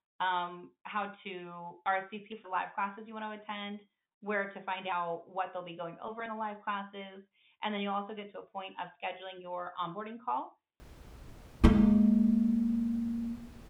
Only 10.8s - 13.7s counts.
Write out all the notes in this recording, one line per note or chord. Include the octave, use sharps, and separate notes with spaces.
G#3 A#3